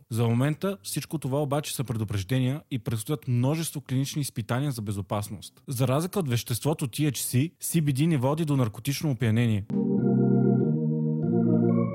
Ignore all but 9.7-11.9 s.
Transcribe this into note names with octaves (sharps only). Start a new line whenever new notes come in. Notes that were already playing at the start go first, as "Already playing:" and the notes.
Already playing: C#3 G3 A#3
C3 G3 A#3 F4
D#3 A#3
A#2 F3 A#3 F4
F4
D#4
F4
C#5